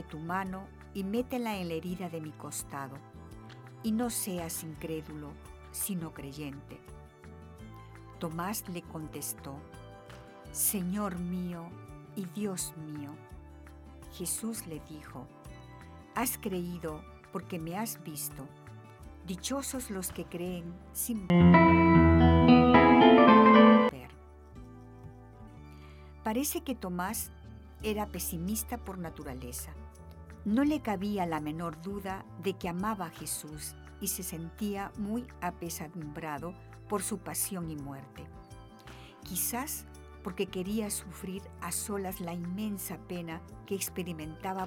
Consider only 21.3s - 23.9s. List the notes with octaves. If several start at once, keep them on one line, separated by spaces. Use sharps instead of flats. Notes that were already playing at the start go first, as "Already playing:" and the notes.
Already playing: F3
F2
E4
F2
E2
B3
B3
C4 E4 G#4
C4 F4 A4
D5
A3 A4 C5
C5
B3 B4 D5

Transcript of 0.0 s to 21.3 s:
tu mano y métela en la herida de mi costado, y no seas incrédulo, sino creyente. Tomás le contestó, Señor mío y Dios mío. Jesús le dijo, Has creído porque me has visto. Dichosos los que creen sin